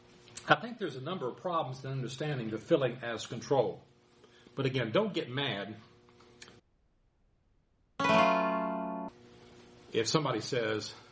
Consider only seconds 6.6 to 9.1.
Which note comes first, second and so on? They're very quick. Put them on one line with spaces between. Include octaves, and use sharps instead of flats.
C#4 B4 A3 F#3 F4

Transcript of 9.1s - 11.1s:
if somebody says